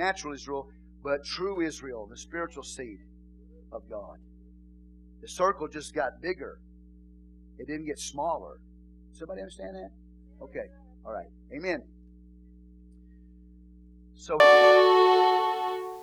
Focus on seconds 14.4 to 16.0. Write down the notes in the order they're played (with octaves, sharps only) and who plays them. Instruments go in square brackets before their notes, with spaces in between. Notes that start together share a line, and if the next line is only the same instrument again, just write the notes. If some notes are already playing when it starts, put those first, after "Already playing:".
Already playing: [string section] F#4 A4 [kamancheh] D5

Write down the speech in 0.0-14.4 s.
natural Israel, but true Israel, the spiritual seed of God. The circle just got bigger. It didn't get smaller. Somebody understand that? Okay. All right. Amen. So